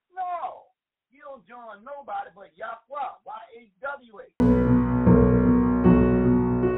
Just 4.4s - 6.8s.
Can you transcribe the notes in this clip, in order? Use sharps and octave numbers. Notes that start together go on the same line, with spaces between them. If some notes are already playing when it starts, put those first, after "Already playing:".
Already playing: B1 B2 B4
B2
B1 A#4
B2
B1 F#4
B2
F#4